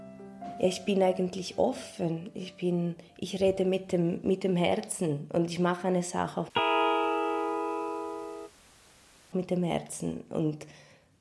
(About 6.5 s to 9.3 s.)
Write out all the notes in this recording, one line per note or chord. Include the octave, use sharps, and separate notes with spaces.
E4 G#4 A#4